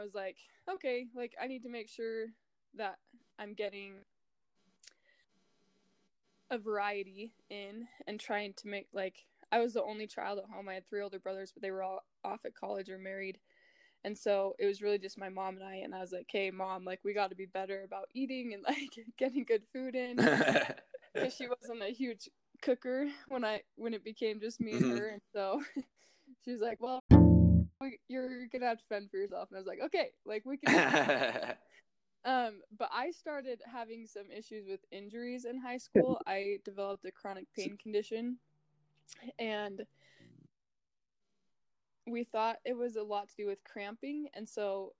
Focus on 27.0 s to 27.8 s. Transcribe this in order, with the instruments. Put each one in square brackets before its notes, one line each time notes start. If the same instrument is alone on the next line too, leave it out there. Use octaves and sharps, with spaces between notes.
[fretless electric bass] E2 A2 F3 D4